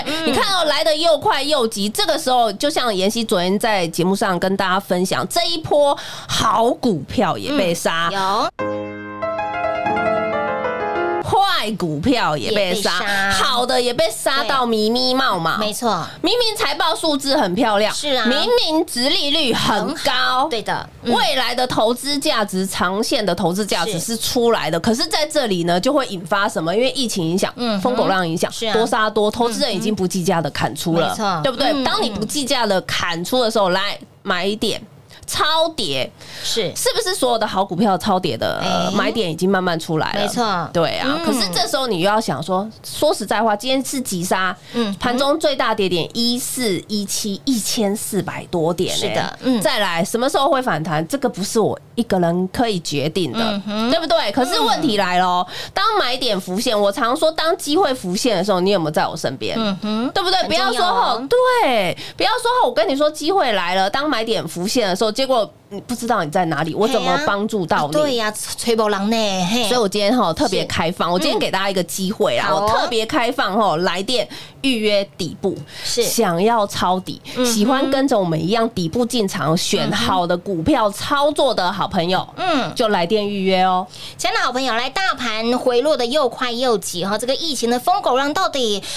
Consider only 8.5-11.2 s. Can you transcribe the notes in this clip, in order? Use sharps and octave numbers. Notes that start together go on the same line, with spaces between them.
G#2 G#3 C5
E5
G#5
F5
E5
F5
G#2 F3 A3 G#5
F5
E5
E5
D5
C5
B4
G#4
F4